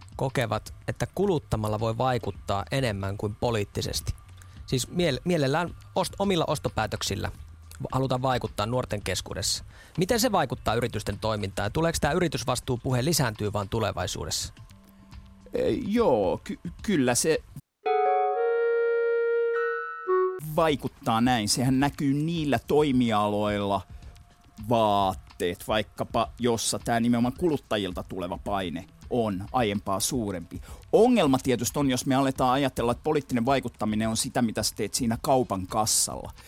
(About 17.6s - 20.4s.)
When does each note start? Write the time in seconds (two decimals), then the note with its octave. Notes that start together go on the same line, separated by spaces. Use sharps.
17.86 G#4 A4 F#5
18.06 C#5
18.35 A#4
19.54 E6 F#6 A#6
20.08 F#4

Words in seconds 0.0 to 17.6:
kokevat, että kuluttamalla voi vaikuttaa enemmän kuin poliittisesti. Siis miele- mielellään ost- omilla ostopäätöksillä halutaan vaikuttaa nuorten keskuudessa. Miten se vaikuttaa yritysten toimintaan tuleeko tämä yritysvastuupuhe lisääntyy vaan tulevaisuudessa? Joo, ky- kyllä se